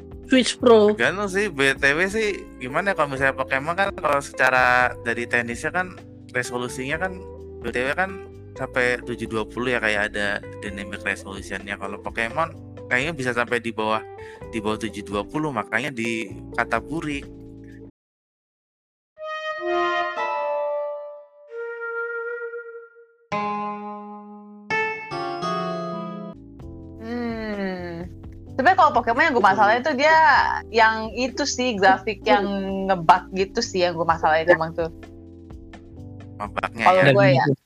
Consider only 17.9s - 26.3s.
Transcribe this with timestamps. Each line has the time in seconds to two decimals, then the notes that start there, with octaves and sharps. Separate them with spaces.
19.19 D#5
19.60 F4 D#5
20.17 D5 E5 A5 B5
21.48 A#4
23.32 G#3
24.70 A4
25.11 D3 C#4 F4 G4 F5
25.42 F3 F#4 G#4 E5
25.93 G#3 E4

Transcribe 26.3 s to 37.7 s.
Hmm. Sebenarnya kalau Pokemon yang gue masalahin itu dia yang itu sih grafik yang ngebug gitu sih yang gue masalahin emang tuh. Kalau ya. gue ya.